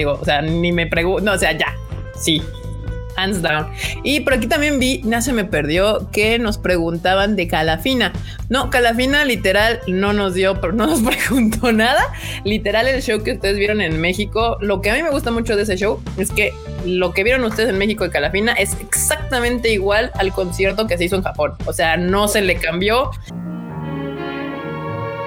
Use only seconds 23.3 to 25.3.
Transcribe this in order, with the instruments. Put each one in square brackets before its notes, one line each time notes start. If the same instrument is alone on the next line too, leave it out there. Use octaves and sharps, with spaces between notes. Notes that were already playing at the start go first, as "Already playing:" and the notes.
Already playing: [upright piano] A#1
[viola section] A#3 [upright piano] D#4
[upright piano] D#2
[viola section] C#4
[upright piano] G#3
[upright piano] D#3 [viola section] C#4 F4
[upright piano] D#4
[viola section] A#4 C#5
[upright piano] D#2
A#2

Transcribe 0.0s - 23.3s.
go. O sea, ni me pregunto, no, o sea, ya, sí, hands down. Y por aquí también vi, no se me perdió, que nos preguntaban de Calafina. No, Calafina literal no nos dio, no nos preguntó nada. Literal el show que ustedes vieron en México, lo que a mí me gusta mucho de ese show es que lo que vieron ustedes en México de Calafina es exactamente igual al concierto que se hizo en Japón. O sea, no se le cambió